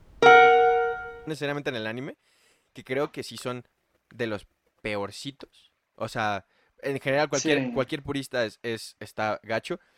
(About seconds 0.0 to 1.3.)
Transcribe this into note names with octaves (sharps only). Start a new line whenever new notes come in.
A#4 F#5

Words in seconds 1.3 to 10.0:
necesariamente en el anime. Que creo que sí son de los peorcitos. O sea, en general cualquier, cualquier purista es, es, está gacho.